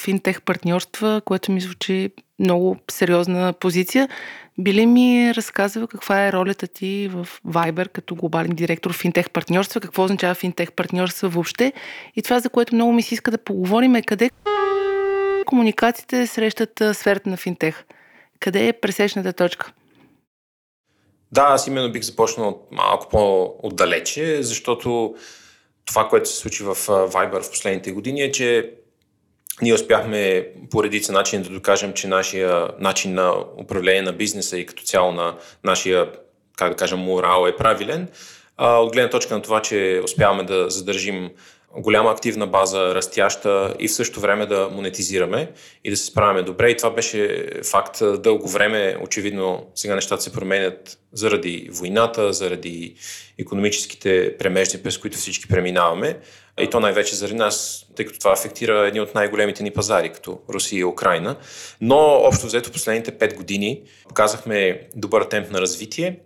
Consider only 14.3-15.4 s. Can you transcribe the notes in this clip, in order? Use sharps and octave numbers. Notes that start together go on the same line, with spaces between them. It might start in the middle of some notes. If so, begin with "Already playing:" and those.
G#4
G4